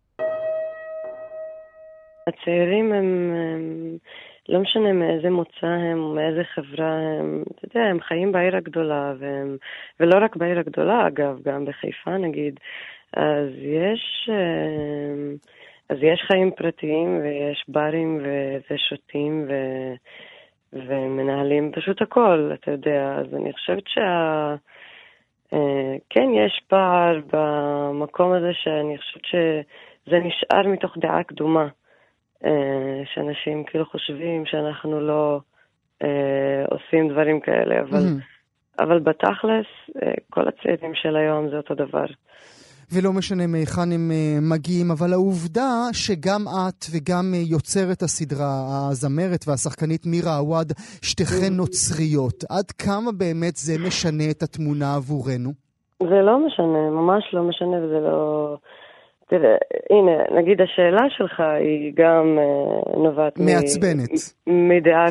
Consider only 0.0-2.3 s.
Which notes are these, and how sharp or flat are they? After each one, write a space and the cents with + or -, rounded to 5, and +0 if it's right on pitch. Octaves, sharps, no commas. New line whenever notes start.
D#5 +35
D#5 +30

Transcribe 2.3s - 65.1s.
הצעירים הם, הם, לא משנה מאיזה מוצא הם, מאיזה חברה הם, אתה יודע, הם חיים בעיר הגדולה, והם, ולא רק בעיר הגדולה אגב, גם בחיפה נגיד, אז יש, uh, אז יש חיים פרטיים ויש ברים ושותים ו, ומנהלים פשוט הכל, אתה יודע, אז אני חושבת שה... אה, כן, יש פער במקום הזה שאני חושבת שזה נשאר מתוך דעה קדומה, אה, שאנשים כאילו חושבים שאנחנו לא אה, עושים דברים כאלה, אבל, mm-hmm. אבל בתכלס, כל הצעירים של היום זה אותו דבר. ולא משנה מהיכן הם אה, מגיעים, אבל העובדה שגם את וגם אה, יוצרת הסדרה, הזמרת והשחקנית מירה עווד, שתיכן נוצריות, עד כמה באמת זה משנה את התמונה עבורנו? זה לא משנה, ממש לא משנה וזה לא... תראה, הנה, נגיד השאלה שלך היא גם uh, נובעת מעצבנת. מדעה